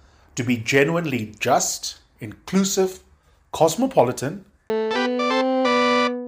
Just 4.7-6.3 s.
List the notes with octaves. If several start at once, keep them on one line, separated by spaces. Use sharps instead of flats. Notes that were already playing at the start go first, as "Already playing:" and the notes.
Already playing: A3
A4
B3 G4 B4
D5
C4 A4 C5
B3 B4 D5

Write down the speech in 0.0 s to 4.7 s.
to be genuinely just, inclusive, cosmopolitan,